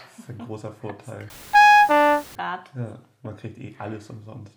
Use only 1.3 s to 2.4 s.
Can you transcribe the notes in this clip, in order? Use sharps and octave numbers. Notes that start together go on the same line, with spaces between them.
G#5
D4